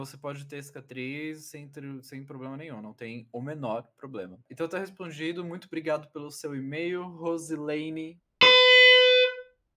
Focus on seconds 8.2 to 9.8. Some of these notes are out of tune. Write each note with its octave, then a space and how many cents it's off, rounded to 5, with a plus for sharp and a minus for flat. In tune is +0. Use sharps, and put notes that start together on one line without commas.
B4 +35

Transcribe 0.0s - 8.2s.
Você pode ter cicatriz sem, sem problema nenhum. Não tem o menor problema. Então tá respondido. Muito obrigado pelo seu e-mail, Rosilane.